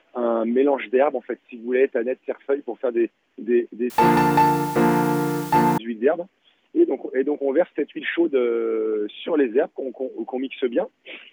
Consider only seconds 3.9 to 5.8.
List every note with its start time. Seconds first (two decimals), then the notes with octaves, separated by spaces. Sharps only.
3.98 D3 F3 A#3 A5
4.17 A5
4.37 A5
4.75 D3 F3 A#3
5.52 D3 F3 A#3 A5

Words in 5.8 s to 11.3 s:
huiles d'herbe. Et donc, et donc, on verse cette huile chaude euh, sur les herbes qu'on qu mixe bien